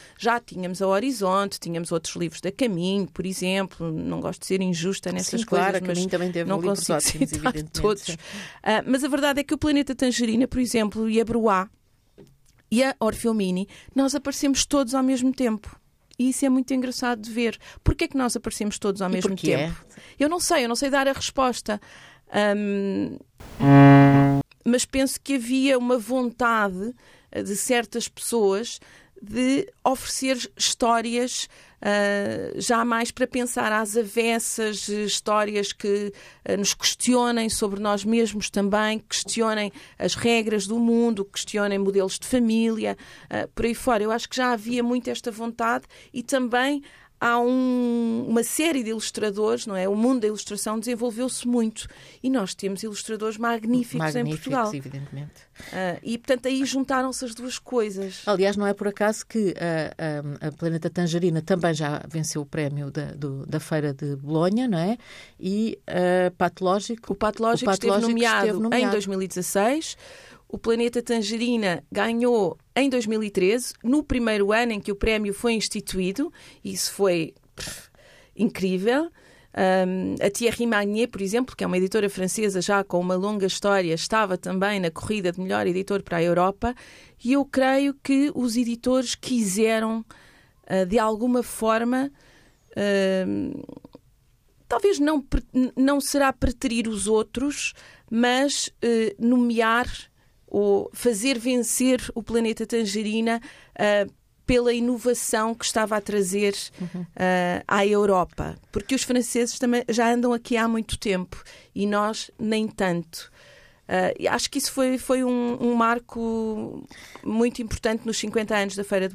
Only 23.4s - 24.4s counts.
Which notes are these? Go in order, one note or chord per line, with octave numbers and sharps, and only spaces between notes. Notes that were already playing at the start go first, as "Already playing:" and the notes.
C#3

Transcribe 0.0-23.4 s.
Já tínhamos a Horizonte, tínhamos outros livros da Caminho, por exemplo. Não gosto de ser injusta nessas sim, coisas, claro, mas também teve não consigo ótimos, citar todos. Uh, mas a verdade é que o Planeta Tangerina, por exemplo, e a Bruá e a Orfeumini, nós aparecemos todos ao mesmo tempo. E isso é muito engraçado de ver. Porquê é que nós aparecemos todos ao e mesmo tempo? É? Eu não sei, eu não sei dar a resposta. Um,